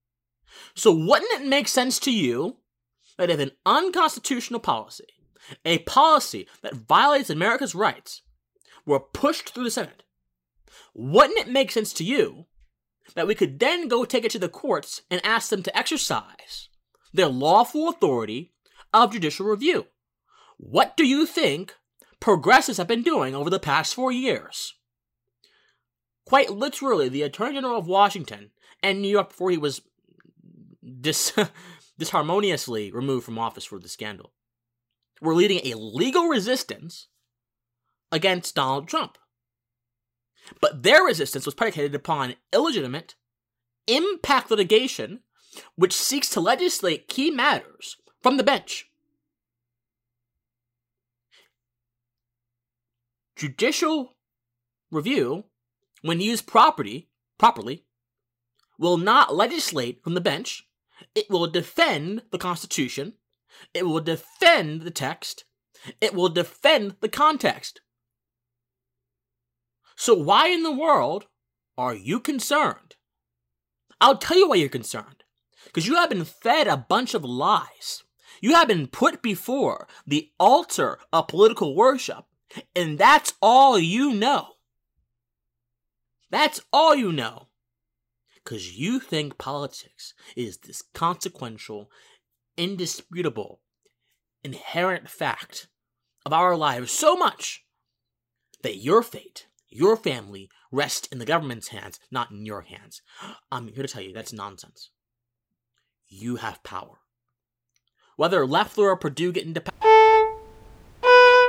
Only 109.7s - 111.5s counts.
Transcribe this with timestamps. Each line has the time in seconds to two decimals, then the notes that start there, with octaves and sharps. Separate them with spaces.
109.84 A4
111.05 B4